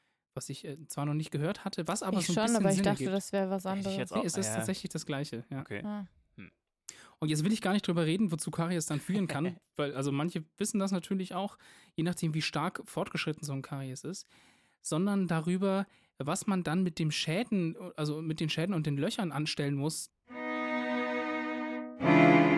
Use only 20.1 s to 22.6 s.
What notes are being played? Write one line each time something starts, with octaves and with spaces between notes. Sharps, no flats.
B3 D#4
C#3 E3 G#3 D4 E4 F4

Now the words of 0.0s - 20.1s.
was ich äh, zwar noch nicht gehört hatte, was aber ich so ein schon, bisschen aber ich Sinn dachte, ergibt. das wäre was anderes. Nee, es ist ja. tatsächlich das Gleiche. Ja. Okay. Ah. Und jetzt will ich gar nicht drüber reden, wozu Karies dann führen kann, weil also manche wissen das natürlich auch, je nachdem, wie stark fortgeschritten so ein Karies ist, sondern darüber, was man dann mit dem Schäden, also mit den Schäden und den Löchern anstellen muss,